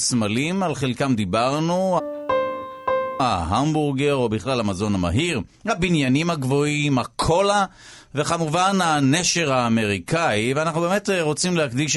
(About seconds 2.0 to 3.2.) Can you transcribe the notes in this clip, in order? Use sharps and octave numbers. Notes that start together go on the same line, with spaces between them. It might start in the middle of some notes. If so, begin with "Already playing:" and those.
Already playing: D4
C5
C5